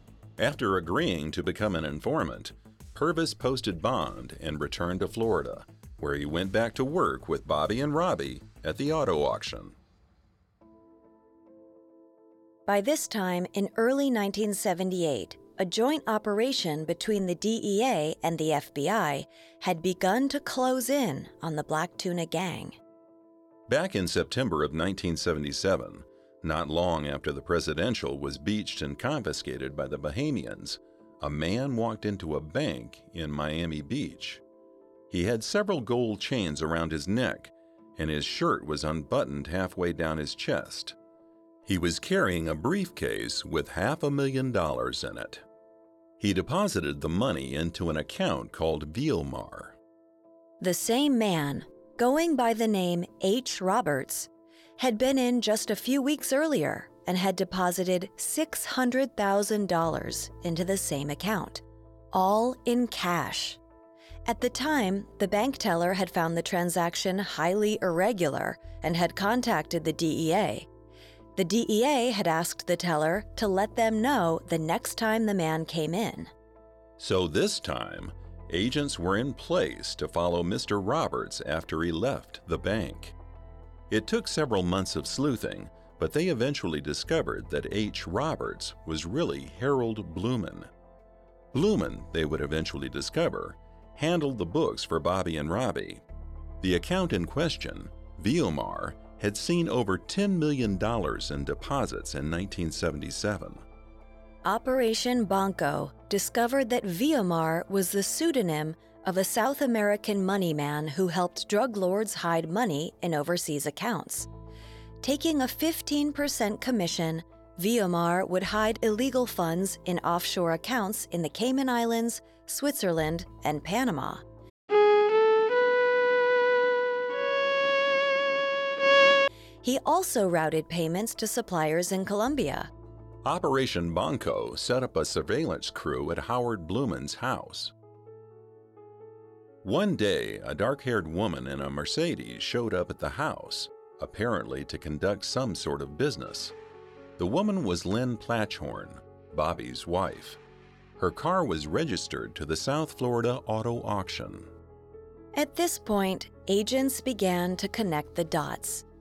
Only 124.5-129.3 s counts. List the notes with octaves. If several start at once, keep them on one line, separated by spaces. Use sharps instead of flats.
G#4
A4
B4
C#5
C#5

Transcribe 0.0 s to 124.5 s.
After agreeing to become an informant, Purvis posted bond and returned to Florida, where he went back to work with Bobby and Robbie at the auto auction. By this time, in early 1978, a joint operation between the DEA and the FBI had begun to close in on the Black Tuna Gang. Back in September of 1977, not long after the presidential was beached and confiscated by the Bahamians, a man walked into a bank in Miami Beach. He had several gold chains around his neck, and his shirt was unbuttoned halfway down his chest. He was carrying a briefcase with half a million dollars in it. He deposited the money into an account called Vielmar. The same man, going by the name H. Roberts, had been in just a few weeks earlier and had deposited $600,000 into the same account, all in cash. At the time, the bank teller had found the transaction highly irregular and had contacted the DEA the DEA had asked the teller to let them know the next time the man came in. So this time, agents were in place to follow Mr. Roberts after he left the bank. It took several months of sleuthing, but they eventually discovered that H. Roberts was really Harold Blumen. Blumen, they would eventually discover, handled the books for Bobby and Robbie. The account in question, Vielmar, had seen over $10 million in deposits in 1977. Operation Banco discovered that Vielmar was the pseudonym of a South American money man who helped drug lords hide money in overseas accounts. Taking a 15% commission, Vielmar would hide illegal funds in offshore accounts in the Cayman Islands, Switzerland, and Panama.